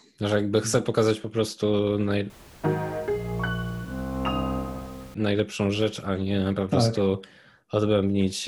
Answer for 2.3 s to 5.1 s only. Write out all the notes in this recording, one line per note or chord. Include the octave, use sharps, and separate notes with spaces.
G#2 D#3 F#3
A#1 G#4
C#6 F#6
C2 C4
G1 D#6 F7